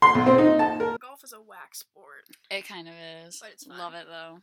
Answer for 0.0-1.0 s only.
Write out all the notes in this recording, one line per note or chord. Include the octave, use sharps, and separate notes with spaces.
C6
B1
C4
D#4
A5
A#4